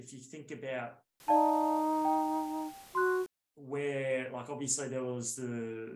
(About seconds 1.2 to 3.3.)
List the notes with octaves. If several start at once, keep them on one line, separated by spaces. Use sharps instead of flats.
D#4 D5 F5 A5
G5
F#4 C6 F#6